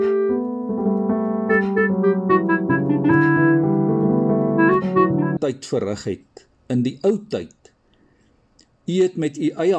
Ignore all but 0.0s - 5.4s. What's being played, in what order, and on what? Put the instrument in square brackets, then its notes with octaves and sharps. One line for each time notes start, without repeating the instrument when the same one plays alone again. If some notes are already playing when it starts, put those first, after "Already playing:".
Already playing: [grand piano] A3 [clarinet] G4
[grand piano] B3
A3
G3
A3
A3
[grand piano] G3 [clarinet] A4
[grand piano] G3 [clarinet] A4
[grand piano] F#3
[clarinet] G4
[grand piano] E3 [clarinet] F#4
[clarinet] E4
[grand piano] C#3 [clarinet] E4
[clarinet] D4
D4
[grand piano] D3 [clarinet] E4
[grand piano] E3
G3
A3
A3
B3
A3
G3
[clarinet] E4
F#4
[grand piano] F#3
[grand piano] E3 [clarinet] F#4
[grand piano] D3
[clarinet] D4
E4